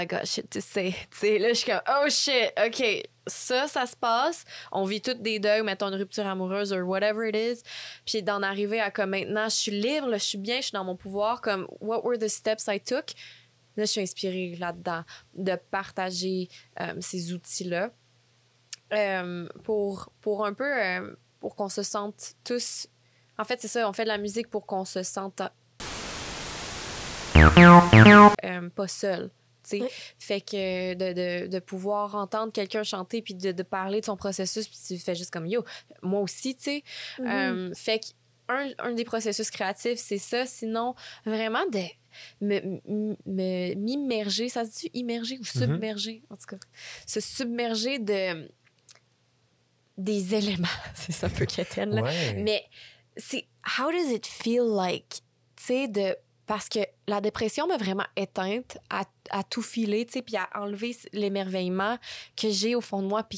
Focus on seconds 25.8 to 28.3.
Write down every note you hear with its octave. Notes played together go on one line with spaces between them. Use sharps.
D#2
F3
A2
G#3